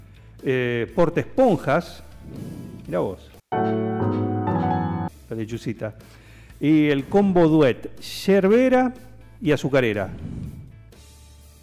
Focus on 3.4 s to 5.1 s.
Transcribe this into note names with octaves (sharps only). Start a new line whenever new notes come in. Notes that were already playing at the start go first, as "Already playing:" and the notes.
A2 F#3 A3 F#5
G#2 F#3 B3
F#2 E3 B3 A5
G#5
F#5
G#5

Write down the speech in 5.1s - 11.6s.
la lechucita. Y el combo duet, yerbera y azucarera.